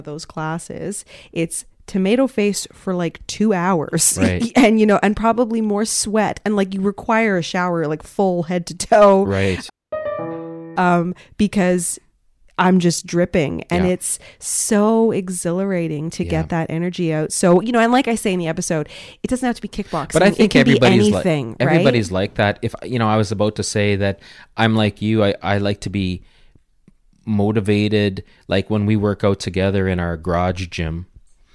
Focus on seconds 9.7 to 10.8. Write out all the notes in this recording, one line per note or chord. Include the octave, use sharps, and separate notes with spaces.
D#5
D5
E3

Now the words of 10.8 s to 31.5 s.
um because I'm just dripping and Yeah. it's so exhilarating to Yeah. get that energy out. So, you know, and like I say in the episode, it doesn't have to be kickboxing. but I think it can everybody's be like anything, right? everybody's like that. If you know, I was about to say that I'm like you. I, I like to be motivated. Like when we work out together in our garage gym,